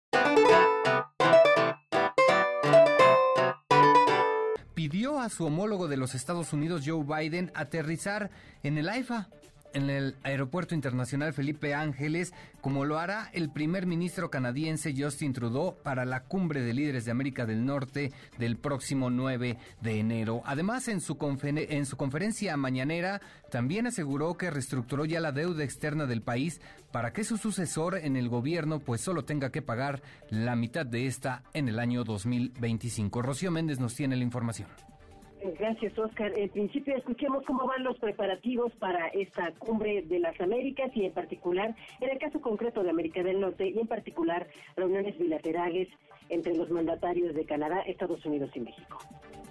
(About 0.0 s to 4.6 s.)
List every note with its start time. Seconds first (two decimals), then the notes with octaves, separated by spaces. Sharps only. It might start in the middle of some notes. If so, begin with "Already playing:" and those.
0.13 A2 G3 B3 C4
0.25 D4
0.36 A4
0.45 B4
0.49 A2 F#3 A3 A4
0.85 C3 G3 B3
1.20 C3 E3 G3 B3 C5
1.33 E5
1.45 D5
1.56 C3 E3 A3
1.92 A2 G3 B3
2.18 C5
2.28 A2 F#3 B3 D5
2.63 D3 G3 B3
2.73 E5
2.86 D5
2.99 C3 F#3 A3 C5
3.36 C3 F#3 B3
3.71 D3 G3 B3 B4
3.83 A4
3.95 B4
4.07 B2 G3 B3 A4